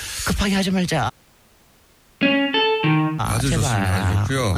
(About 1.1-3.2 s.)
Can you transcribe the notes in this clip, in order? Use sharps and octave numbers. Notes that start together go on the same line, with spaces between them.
C#4
A4
D#3